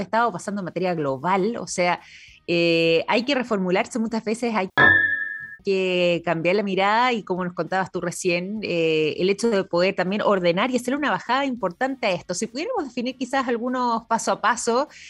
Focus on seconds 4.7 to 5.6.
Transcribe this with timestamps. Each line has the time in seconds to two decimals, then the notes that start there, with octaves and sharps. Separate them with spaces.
4.78 G#6 A6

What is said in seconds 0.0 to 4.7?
estado pasando en materia global, o sea, eh, hay que reformularse muchas veces, hay